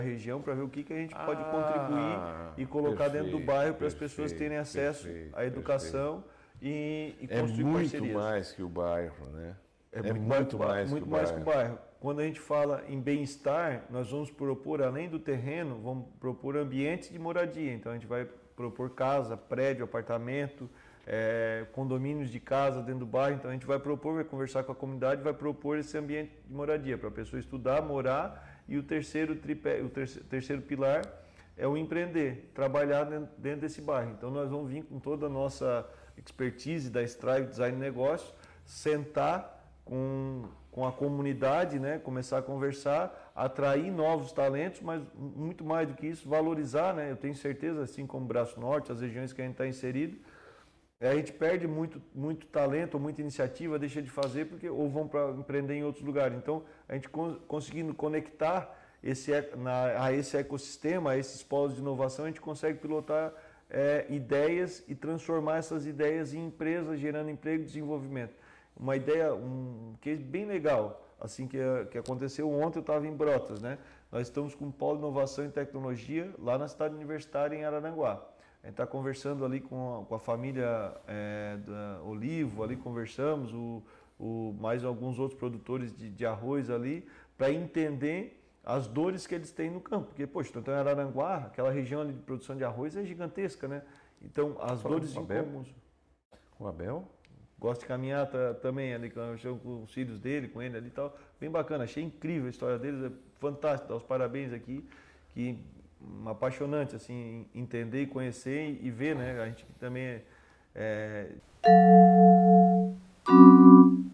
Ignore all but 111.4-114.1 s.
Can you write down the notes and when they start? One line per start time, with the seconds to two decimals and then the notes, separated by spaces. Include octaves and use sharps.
111.64 F#3 A4 F5
113.26 F#3 C4 C#4 F#4 B5 D6